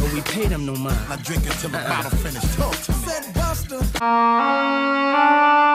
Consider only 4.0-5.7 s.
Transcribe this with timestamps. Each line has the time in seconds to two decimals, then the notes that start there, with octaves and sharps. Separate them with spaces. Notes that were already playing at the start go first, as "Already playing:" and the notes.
Already playing: A#3
4.40 C#4
5.13 D4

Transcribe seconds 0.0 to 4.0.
But we pay them no mind. I drink until the bottle finished. Talk to me. Said Buster,